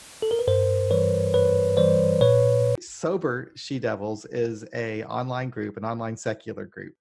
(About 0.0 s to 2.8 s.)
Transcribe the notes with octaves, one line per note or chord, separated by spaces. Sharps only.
A4
A#4
B4
G2 A#4 C5
E3 G3 B4 C#5
G2 B4 C#5
E3 G3 C5 D5
A#2 B4 C#5